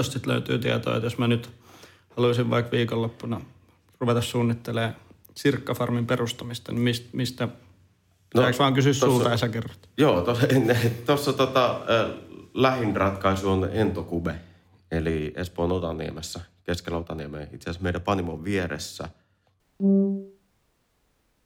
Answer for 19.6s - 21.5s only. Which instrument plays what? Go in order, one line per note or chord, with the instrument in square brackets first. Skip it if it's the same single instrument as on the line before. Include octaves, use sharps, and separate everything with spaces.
[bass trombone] G3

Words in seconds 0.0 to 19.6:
sitten löytyy tietoa, että jos mä nyt haluaisin vaikka viikonloppuna ruveta suunnittelemaan sirkkafarmin perustamista, niin mistä, mistä no, vaan kysyä tossa, sulta ja sä kerrot? Joo, tuossa tota, lähin ratkaisu on Entokube, eli Espoon Otaniemessä, keskellä Otaniemeä, itse asiassa meidän Panimon vieressä–